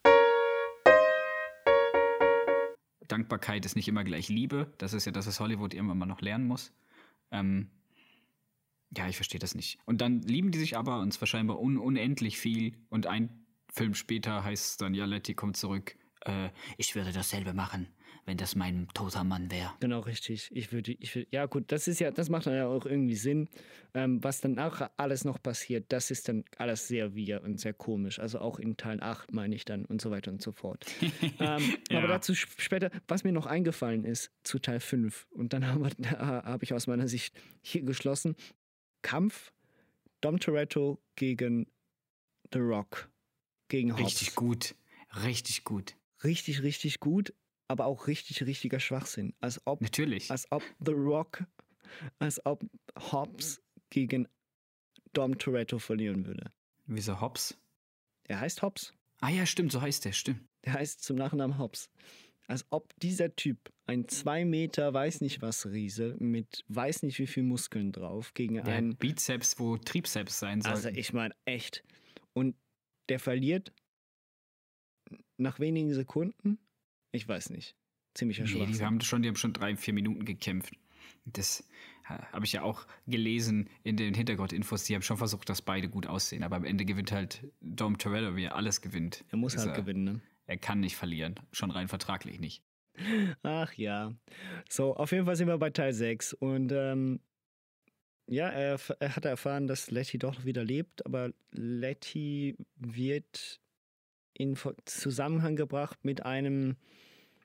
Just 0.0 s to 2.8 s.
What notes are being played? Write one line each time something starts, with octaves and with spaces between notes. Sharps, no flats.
A#4 C#5
C5 D#5
A#4 C#5
A#4 C#5
A#4 C#5
A#4 C#5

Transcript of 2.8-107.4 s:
Dankbarkeit ist nicht immer gleich Liebe. Das ist ja das, was Hollywood irgendwann mal noch lernen muss. Ähm, ja, ich verstehe das nicht. Und dann lieben die sich aber und zwar scheinbar un unendlich viel. Und ein Film später heißt es dann, ja, Letty kommt zurück. Äh, ich würde dasselbe machen, wenn das mein toter Mann wäre. Genau, richtig. Ich würde, ich würde, ja gut, das ist ja, das macht dann ja auch irgendwie Sinn. Ähm, was dann auch alles noch passiert, das ist dann alles sehr wir und sehr komisch. Also auch in Teil 8 meine ich dann und so weiter und so fort. ähm, Ja. Aber dazu sp- später, was mir noch eingefallen ist zu Teil 5 und dann habe hab ich aus meiner Sicht hier geschlossen, Kampf Dom Toretto gegen The Rock, gegen Hobbs. Richtig gut. Richtig gut. Richtig, richtig gut, aber auch richtig, richtiger Schwachsinn. Als ob Natürlich. als ob The Rock, als ob Hobbs gegen Dom Toretto verlieren würde. Wieso Hobbs? Er heißt Hobbs. Ah ja, stimmt, so heißt der, stimmt. Der heißt zum Nachnamen Hobbs. Als ob dieser Typ, ein zwei Meter weiß nicht was Riese mit weiß nicht wie viel Muskeln drauf, gegen Der einen. Bizeps, wo Trizeps sein soll. Also ich meine echt. Der verliert nach wenigen Sekunden. Ich weiß nicht. Ziemlicher Nee, die haben schon, die haben schon drei, vier Minuten gekämpft. Das habe ich ja auch gelesen in den Hintergrundinfos. Die haben schon versucht, dass beide gut aussehen. Aber am Ende gewinnt halt Dom Toretto, wie er alles gewinnt. er muss halt gewinnen, ne? Er kann nicht verlieren. Schon rein vertraglich nicht. Ach ja. So, auf jeden Fall sind wir bei Teil 6. Und ähm, ja, er, er hat erfahren, dass Letty doch wieder lebt, aber Letty wird in Zusammenhang gebracht mit einem